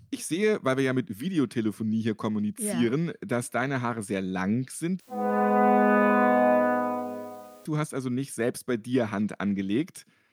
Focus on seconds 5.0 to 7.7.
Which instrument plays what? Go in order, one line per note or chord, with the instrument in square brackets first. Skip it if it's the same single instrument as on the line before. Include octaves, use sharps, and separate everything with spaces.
[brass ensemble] G#2 G#3 B3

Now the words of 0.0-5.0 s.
Ich sehe, weil wir ja mit Videotelefonie hier kommunizieren, ja. dass deine Haare sehr lang sind.